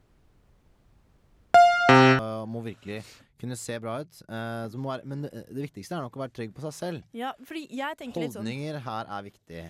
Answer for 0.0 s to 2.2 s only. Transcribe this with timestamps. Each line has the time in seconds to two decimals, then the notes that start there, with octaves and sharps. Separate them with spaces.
1.54 F5
1.89 C3